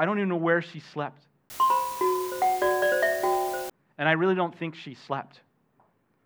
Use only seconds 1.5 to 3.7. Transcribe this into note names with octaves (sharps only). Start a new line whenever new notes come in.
C6
C5 B5
F#4
C5
F#5
F#4 D5
D5
C5
E5
F#4 G5
C5